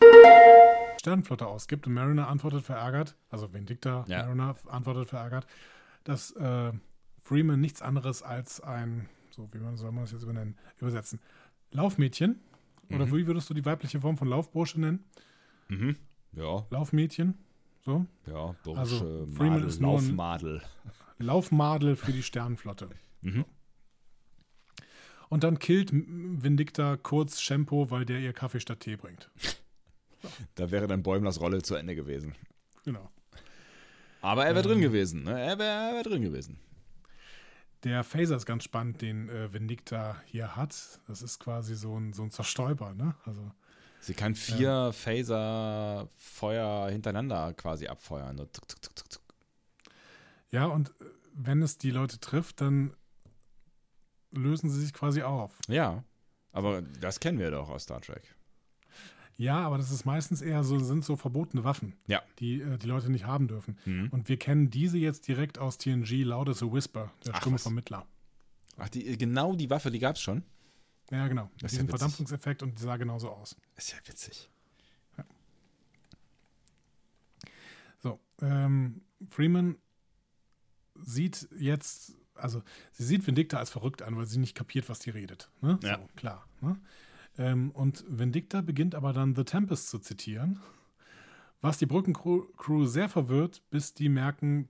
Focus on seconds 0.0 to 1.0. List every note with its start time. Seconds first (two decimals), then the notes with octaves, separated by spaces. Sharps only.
0.02 A#4
0.13 A#4
0.24 F5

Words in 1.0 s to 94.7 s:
Sternenflotte ausgibt und Mariner antwortet verärgert, also Vindicta, Ja. Mariner antwortet verärgert, dass äh, Freeman nichts anderes als ein, so wie man soll man das jetzt übernennen, übersetzen, Laufmädchen. Oder Mhm. wie würdest du die weibliche Form von Laufbursche nennen? Ja, Laufmädchen. So. ja, Bursche, Also, Freeman Madel, ist Laufmadel. Laufmadel für die Sternenflotte. Mhm. Und dann killt Vindicta kurz Shampoo, weil der ihr Kaffee statt Tee bringt. Da wäre dann Bäumlers Rolle zu Ende gewesen. Genau. Aber er wäre Ähm. drin gewesen, ne? Er wäre wär drin gewesen. Der Phaser ist ganz spannend, den äh, Vindicta hier hat. Das ist quasi so ein, so ein Zerstäuber, ne? Also, Sie kann vier Phaser Feuer hintereinander quasi abfeuern. Tuck, tuck, tuck. ja, und äh, wenn es die Leute trifft, dann lösen sie sich quasi auf. Ja, aber das kennen wir doch aus Star Trek. Ja, aber das ist meistens eher so, sind so verbotene Waffen, Ja, die äh, die Leute nicht haben dürfen. Und wir kennen diese jetzt direkt aus TNG Loud as a Whisper, der Ach, stumme was. Vermittler. ach, die, genau die Waffe, die gab es schon. Ja, genau. Das ist Diesen ja witzig. Verdampfungseffekt und die sah genauso aus. Ist ja witzig. So, ähm, Freeman sieht jetzt, also sie sieht Vindicta als verrückt an, weil sie nicht kapiert, was die redet. Ne? Ja. So, klar. Ne? Ähm, und Vindicta beginnt aber dann The Tempest zu zitieren, was die Brückencrew Crew sehr verwirrt, bis die merken,